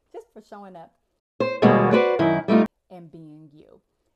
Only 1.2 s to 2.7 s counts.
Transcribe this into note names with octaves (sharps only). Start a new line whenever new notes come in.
C5
D#2 B2 G3 G#3 A#3 F#4
F#4 B4 C5 D5
F#2 D#3 E4
G3 A3 D#4 F4